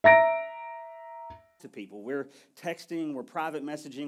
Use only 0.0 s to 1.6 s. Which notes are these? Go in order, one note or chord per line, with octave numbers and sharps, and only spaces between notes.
E5 A#5 A#6 D7